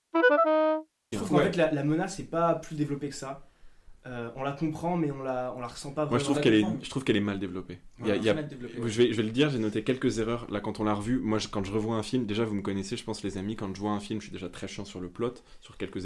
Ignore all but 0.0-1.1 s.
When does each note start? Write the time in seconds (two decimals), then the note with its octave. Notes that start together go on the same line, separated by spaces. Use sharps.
0.14 E4
0.22 B4
0.30 D4
0.37 E5
0.45 D#4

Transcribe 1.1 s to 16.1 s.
Je hein. trouve qu'en Ouais. fait, la, la menace n'est pas plus développée que ça. Euh, on la comprend, mais on la, on la ressent pas vraiment. Moi, je trouve qu'elle est, je trouve qu'elle est mal développée. Il y a- Ouais, il y a très mal développé, ouais. Je vais, je vais le dire, j'ai noté quelques erreurs là quand on l'a revu. Moi, je- quand je revois un film, déjà vous me connaissez, je pense les amis, quand je vois un film, je suis déjà très chiant sur le plot, sur quelques